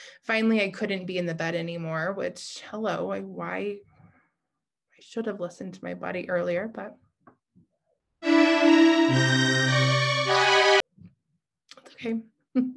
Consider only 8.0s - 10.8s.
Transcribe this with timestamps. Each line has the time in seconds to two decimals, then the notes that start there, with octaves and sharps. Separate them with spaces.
8.21 D4 E4 E5
8.61 E4 A#5
9.07 C3 G6 A#6
9.64 D5 C#6
10.24 G4 D#5 F#5 G#5 B5